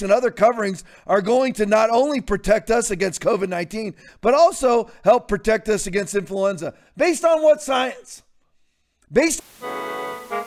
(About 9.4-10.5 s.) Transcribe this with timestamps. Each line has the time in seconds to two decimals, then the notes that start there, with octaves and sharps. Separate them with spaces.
9.61 E2 C#3 F#3 A3 B3
10.31 G#3 A#3